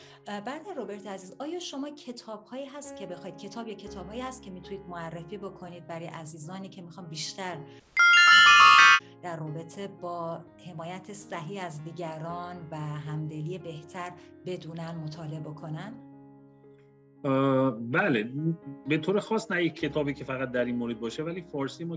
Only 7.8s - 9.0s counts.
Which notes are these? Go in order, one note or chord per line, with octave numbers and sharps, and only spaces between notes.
F6 C7
A6 F7
E6 F6 A6 F#7
D6 E6 D#7
C#6 D#6 E6
F6 G6 A6 B6 C#7 D#7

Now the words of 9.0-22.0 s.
در رابطه با حمایت صحیح از دیگران و همدلی بهتر بدونن مطالعه بکنن؟ بله. به طور خاص نه یک کتابی که فقط در این مورد باشه ولی فارسی ما